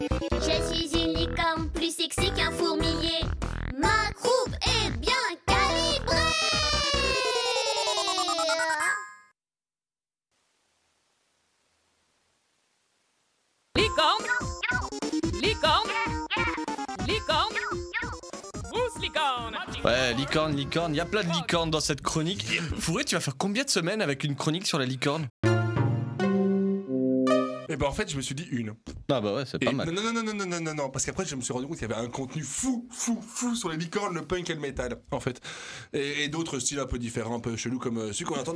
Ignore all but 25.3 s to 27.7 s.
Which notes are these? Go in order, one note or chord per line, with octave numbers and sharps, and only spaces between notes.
A2 F4 F6
G2 A#2 C#3
G3 F#4 C5
C3
D5 D#5